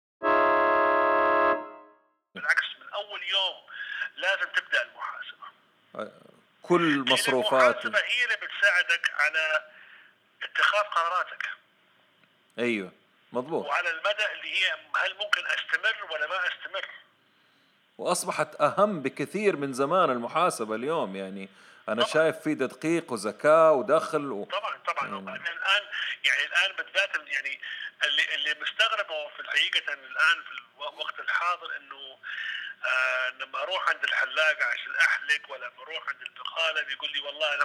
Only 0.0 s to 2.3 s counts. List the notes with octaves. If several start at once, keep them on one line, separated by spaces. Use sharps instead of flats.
D#4 F4 G#4 C#5 E5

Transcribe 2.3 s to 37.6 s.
بالعكس من أول يوم لازم تبدأ المحاسبة. كل مصروفات. المحاسبه هي اللي بتساعدك على اتخاذ قراراتك. أيوه مضبوط. وعلى المدى اللي هي هل ممكن أستمر ولا ما أستمر. وأصبحت أهم بكثير من زمان المحاسبة اليوم يعني أنا طبعاً. شايف في تدقيق وزكاة ودخل و... طبعا طبعا. وبعدين الآن يعني الآن بالذات ال- يعني اللي اللي مستغربه في الحقيقة الآن في الوقت الحاضر إنه آه لما أروح عند الحلاق عشان أحلق ولا أروح عند البقاله بيقول لي والله أنا